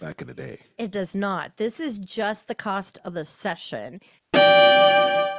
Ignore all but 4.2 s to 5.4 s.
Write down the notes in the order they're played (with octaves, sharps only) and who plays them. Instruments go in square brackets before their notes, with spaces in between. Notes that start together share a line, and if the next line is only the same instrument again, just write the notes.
[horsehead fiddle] D5 G5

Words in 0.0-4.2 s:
Back in the day, It does not. This is just the cost of the session.